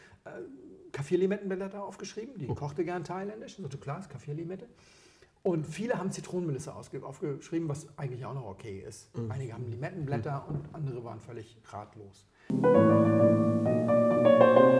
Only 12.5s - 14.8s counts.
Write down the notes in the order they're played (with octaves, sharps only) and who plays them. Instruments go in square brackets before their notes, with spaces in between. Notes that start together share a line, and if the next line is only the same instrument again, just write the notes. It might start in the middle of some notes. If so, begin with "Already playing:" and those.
Already playing: [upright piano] E1 E2 C3
B4
A#1 A2 E3 C#5
D5
D5
A#1 A2 E3 D5
B1 A#2 D#5
D5
B1 A#2 D5
C#5
C5
C3 C5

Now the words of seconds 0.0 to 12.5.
äh, Kaffir-Limettenblätter aufgeschrieben, Oh. die kochte gern thailändisch, so klar, ist Kaffir-Limette. Und viele haben Zitronenmelisse aufgeschrieben, was eigentlich auch noch okay ist. Mhm. Einige haben Limettenblätter und andere waren völlig ratlos.